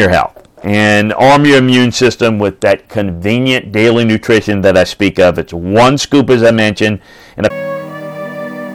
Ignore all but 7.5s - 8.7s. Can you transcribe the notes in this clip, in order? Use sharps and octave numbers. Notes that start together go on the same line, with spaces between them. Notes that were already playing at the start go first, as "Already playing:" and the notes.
Already playing: D#3 G3 B3 C#5
D5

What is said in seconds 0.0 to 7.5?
your health and arm your immune system with that convenient daily nutrition that I speak of. It's one scoop, as I mentioned, and a